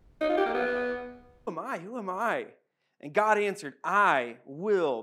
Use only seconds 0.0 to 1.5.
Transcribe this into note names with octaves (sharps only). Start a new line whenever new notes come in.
D#4
F4
G4
A#3
B3